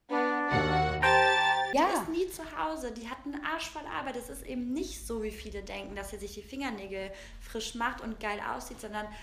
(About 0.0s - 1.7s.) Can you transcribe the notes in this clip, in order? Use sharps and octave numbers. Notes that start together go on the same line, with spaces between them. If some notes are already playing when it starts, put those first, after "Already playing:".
B3 D4
D#2 F#4 F#5
G4 C5 G5 A5 A#5 A6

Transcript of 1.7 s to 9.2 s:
Ja. Die ist nie zu Hause, die hat einen Arsch voll Arbeit. Es ist eben nicht so, wie viele denken, dass sie sich die Fingernägel frisch macht und geil aussieht, sondern